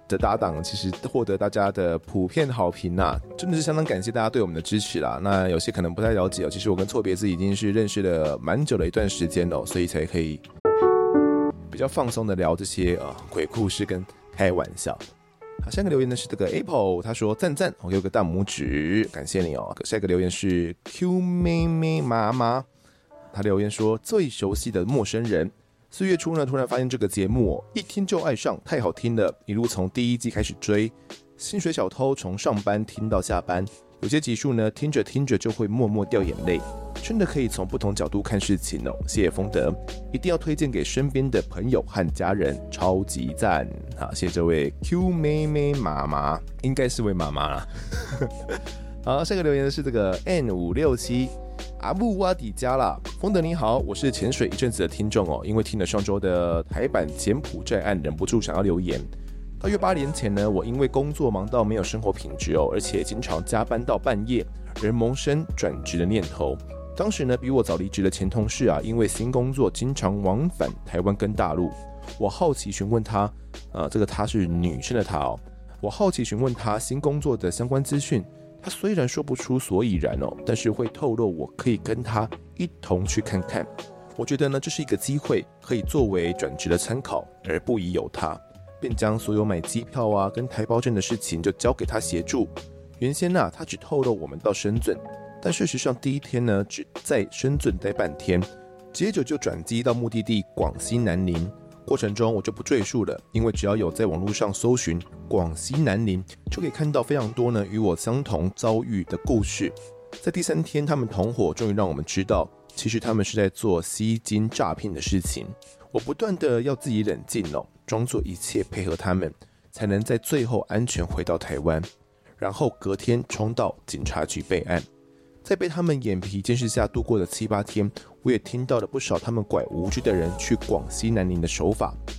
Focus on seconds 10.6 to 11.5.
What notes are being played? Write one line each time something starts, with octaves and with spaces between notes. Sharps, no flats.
A4
F#4
D4